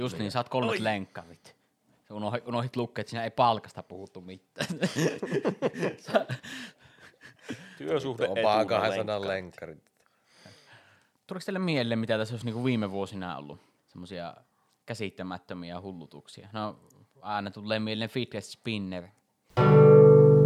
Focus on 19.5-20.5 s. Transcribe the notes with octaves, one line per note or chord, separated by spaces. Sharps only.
B2 D3 G3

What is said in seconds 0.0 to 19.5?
Just niin, saat kolmet lenkkarit. Sä unohdit, unohdit lukea, että siinä ei palkasta puhuttu mitään. Työsuhde On vaan etuna 200 lenkkarit. lenkkarit. Tuleeko teille mieleen, mitä tässä olisi niin viime vuosina ollut? Semmoisia käsittämättömiä hullutuksia. No, aina tulee mieleen fidget spinner,